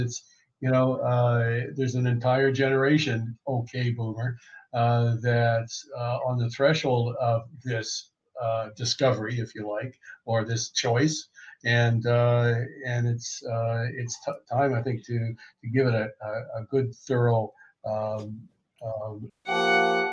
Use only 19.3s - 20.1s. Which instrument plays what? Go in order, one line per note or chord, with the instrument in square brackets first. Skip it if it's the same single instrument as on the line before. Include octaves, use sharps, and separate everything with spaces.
[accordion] F3 A#3 G4 [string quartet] F#5